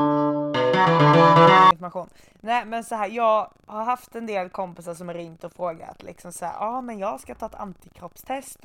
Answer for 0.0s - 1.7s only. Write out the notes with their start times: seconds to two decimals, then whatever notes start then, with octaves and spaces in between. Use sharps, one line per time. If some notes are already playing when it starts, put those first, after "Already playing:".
Already playing: D3
0.54 B2
0.73 F#3
0.87 E3
1.00 D3
1.13 E3
1.36 E3
1.47 F#3